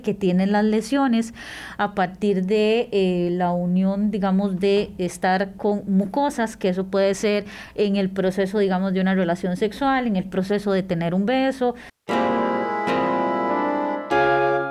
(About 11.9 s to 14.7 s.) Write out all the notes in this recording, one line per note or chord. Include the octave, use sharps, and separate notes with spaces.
A#2 G3 G#3 A#3 C4 E4 G#4 B5
A#2 G3 C4 D#5
D4
C#3 F4 F5 G#5 D6